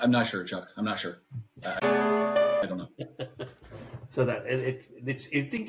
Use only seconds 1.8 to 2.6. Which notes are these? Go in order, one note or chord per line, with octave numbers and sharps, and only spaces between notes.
A3 B3 G#4 D5
D5